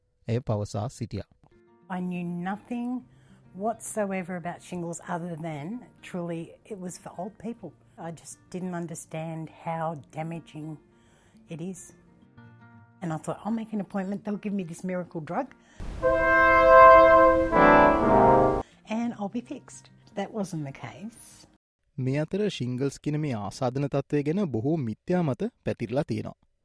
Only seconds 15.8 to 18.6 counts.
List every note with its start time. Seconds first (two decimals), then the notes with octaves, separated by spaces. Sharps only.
16.02 E4 C5
17.52 E3 F#3 A3 C4 D4 E4
18.00 G#2 C3 A#3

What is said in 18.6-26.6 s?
and I'll be fixed. That wasn't the case. මේ අතර shingles කියන මේ ආසාධන තත්ත්වය ගැන බොහෝ මිත්‍යා මත පැතිරලා තියෙනවා.